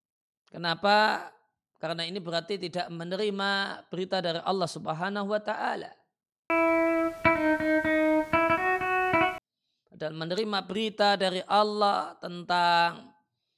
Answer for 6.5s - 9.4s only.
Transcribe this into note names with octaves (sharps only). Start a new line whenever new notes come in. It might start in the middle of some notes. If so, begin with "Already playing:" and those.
Already playing: E4
E4
D#4
D#4
D#4
E4
E4
F#4
F#4
E4
F#4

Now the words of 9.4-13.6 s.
Dan menerima berita dari Allah tentang